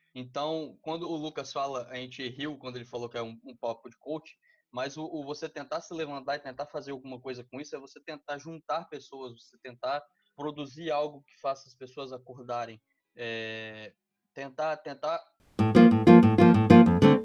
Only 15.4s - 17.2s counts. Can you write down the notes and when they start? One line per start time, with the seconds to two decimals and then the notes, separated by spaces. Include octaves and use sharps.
15.59 A2
15.75 F3 A#3 F4
15.91 A2
16.07 F3 A#3 F4
16.23 A2
16.38 F3 A#3 F4
16.54 A2
16.70 F3 A#3 F4
16.86 F2
17.02 D3 A3 C4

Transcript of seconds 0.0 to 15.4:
Então, quando o Lucas fala, a gente riu quando ele falou que é um, um papo de coach, mas o, o, você tentar se levantar e tentar fazer alguma coisa com isso é você tentar juntar pessoas, você tentar produzir algo que faça as pessoas acordarem é, tentar tentar